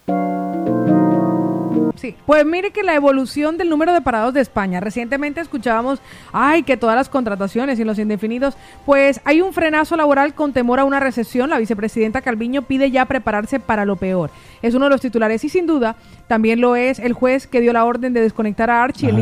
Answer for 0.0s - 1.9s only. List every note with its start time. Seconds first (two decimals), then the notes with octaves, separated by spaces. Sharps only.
0.08 F#3 D4 B4 C#5 F5
0.53 E4
0.66 B2 A#3 D#4 A4 C5
0.86 D#3 F#3 D#4 D#5 F5
1.11 E4 C#5
1.72 A#3 D#4 A#4